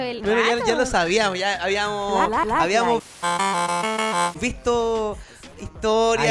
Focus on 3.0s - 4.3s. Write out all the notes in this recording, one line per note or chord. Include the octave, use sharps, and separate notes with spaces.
F3
G3
F3
F3
A3
A3
F3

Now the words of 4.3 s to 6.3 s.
la- visto historia